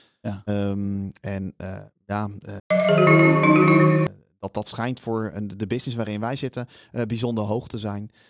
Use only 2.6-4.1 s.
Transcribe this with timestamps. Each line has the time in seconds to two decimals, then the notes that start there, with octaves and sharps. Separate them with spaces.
2.70 F#3 D#5
2.80 E5
2.89 D#3 G#4
2.98 F#4
3.07 D#3 E4
3.19 E4
3.25 C#4
3.43 F#3 D#4
3.56 F#4
3.62 D#3
3.68 E4
3.80 D#3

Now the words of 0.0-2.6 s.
Ja. Ehm, en ja,